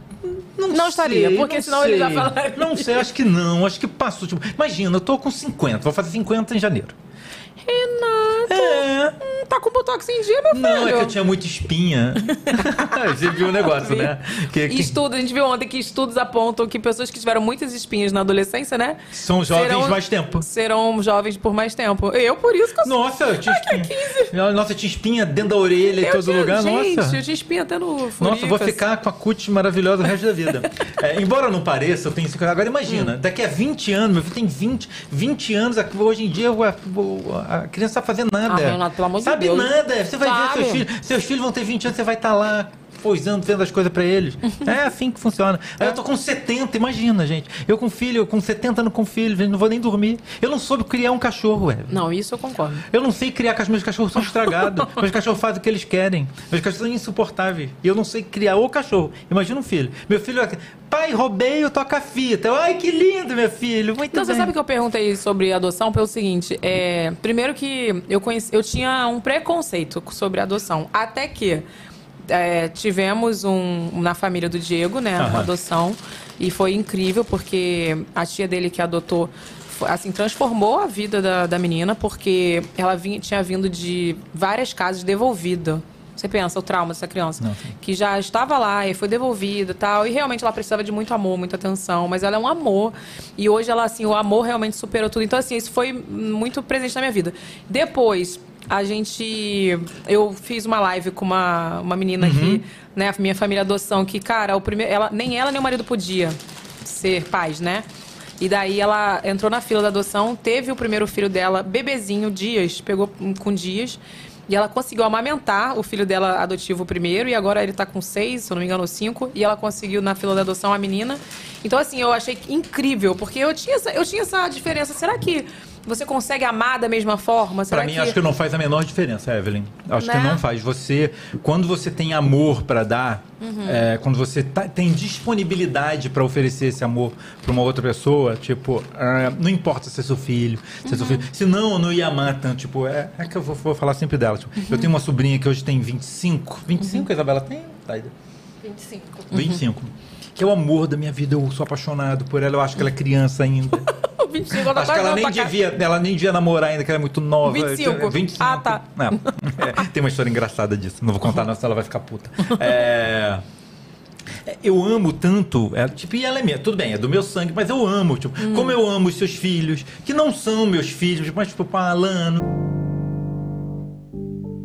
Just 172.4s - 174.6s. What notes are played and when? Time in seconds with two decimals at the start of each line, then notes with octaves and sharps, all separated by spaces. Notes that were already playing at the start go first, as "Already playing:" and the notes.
Already playing: G1 F2 D3 F4
174.13 G1 G2 D3 G4
174.44 A4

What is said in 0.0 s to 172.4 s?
Não, não estaria, sei, porque não senão ele já sei. falaria. Não sei, acho que não, acho que passou. Tipo, imagina, eu tô com 50, vou fazer 50 em janeiro. Renato. É, tá com botox em dia, meu filho. Não, é que eu tinha muita espinha. Você viu o negócio, né? Que, que Estudos, a gente viu ontem que estudos apontam que pessoas que tiveram muitas espinhas na adolescência, né? são jovens serão- mais tempo. Serão jovens por mais tempo. Eu, por isso que eu sou. Nossa, eu tinha espinha. Nossa, eu tinha espinha dentro da orelha em Eu todo tinha- lugar. gente, Nossa. eu tinha espinha até no furico, Nossa, eu vou assim. ficar com a cutis maravilhosa o resto da vida. É, embora não pareça, eu tenho 50 Agora Hum. imagina, daqui a 20 anos, meu filho tem 20, 20 anos, hoje em dia a, a criança não sabe fazer nada. Ah, Renato, pelo amor de sabe Deus. nada. Você vai ver Sabe. seus filhos. Seus filhos vão ter 20 anos, você vai estar lá. Poisando, vendo as coisas pra eles. É assim que funciona. Aí eu tô com 70, imagina, gente. Eu com filho, eu com 70 anos com filho, gente, não vou nem dormir. Eu não soube criar um cachorro, ué. Não, isso eu concordo. Eu não sei criar meus cachorros são estragados. meus cachorros fazem o que eles querem. Meus cachorros são insuportáveis. E eu não sei criar o cachorro. Imagina um filho. Meu filho, pai, roubei, eu toco a fita. Ai, que lindo, meu filho. Muito Então, você bem. sabe que eu perguntei sobre adoção pelo seguinte: é, primeiro que eu conheci, eu tinha um preconceito sobre adoção. Até que é, tivemos um na família do Diego, né? Uma adoção. E foi incrível, porque a tia dele que adotou. Assim, transformou a vida da, da menina, porque ela vinha, tinha vindo de várias casas devolvida. Você pensa, o trauma dessa criança. Não, que já estava lá e foi devolvida e tal. E realmente ela precisava de muito amor, muita atenção. Mas ela é um amor. E hoje ela, assim, o amor realmente superou tudo. Então, assim, isso foi muito presente na minha vida. Depois, a gente. Eu fiz uma live com uma, uma menina aqui, né? Minha família adoção, que, cara, o primeiro. Ela, nem ela nem o marido podia ser pais, né? E daí ela entrou na fila da adoção, teve o primeiro filho dela, bebezinho, Dias, pegou com Dias. E ela conseguiu amamentar o filho dela adotivo primeiro, e agora ele tá com seis, se eu não me engano, cinco. E ela conseguiu na fila da adoção a menina. Então, assim, eu achei incrível, porque eu tinha essa, eu tinha essa diferença. Será que você consegue amar da mesma forma? Pra mim, acho que não faz a menor diferença, Evelyn. Acho que Né? não faz. Você, quando você tem amor pra dar, Uhum. é, quando você tá- tem disponibilidade pra oferecer esse amor pra uma outra pessoa, tipo, ah, não importa se é seu filho, se é seu Uhum. filho. Se não, eu não ia amar tanto. Tipo, é, é que eu vou, vou falar sempre dela. Tipo, Eu tenho uma sobrinha que hoje tem 25. 25, Uhum. a Isabela tem? Taida? 25. 25. Que é o amor da minha vida. Eu sou apaixonado por ela. Eu acho que ela é criança ainda. 25, ela Acho que ela nem devia, ela nem devia namorar ainda, que ela é muito nova. 25. 25. Ah, tá. É. É, tem uma história engraçada disso. Não vou contar, não, senão ela vai ficar puta. É, Eu amo tanto. é, tipo, e ela é minha. Tudo bem, é do meu sangue, mas eu amo. Tipo, Hum. como eu amo os seus filhos, que não são meus filhos, mas tipo, o Alano,